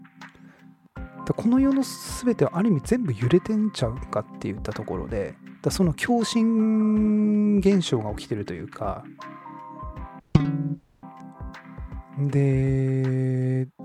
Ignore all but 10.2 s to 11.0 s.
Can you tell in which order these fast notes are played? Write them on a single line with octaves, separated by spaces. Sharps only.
D3 C#4 E3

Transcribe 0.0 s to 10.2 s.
この世の全てはある意味全部揺れてんちゃうかって言ったところでだその共振現象が起きてるというか